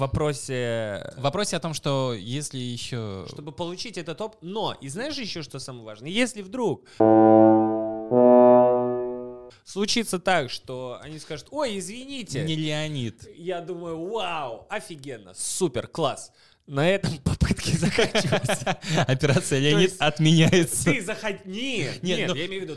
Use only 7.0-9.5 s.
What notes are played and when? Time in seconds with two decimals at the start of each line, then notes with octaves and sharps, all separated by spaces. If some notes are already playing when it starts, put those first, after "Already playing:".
Already playing: A2
8.12 B2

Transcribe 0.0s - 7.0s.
вопросе... В вопросе о том, что если еще... Чтобы получить этот опыт, но, и знаешь еще, что самое важное? Если вдруг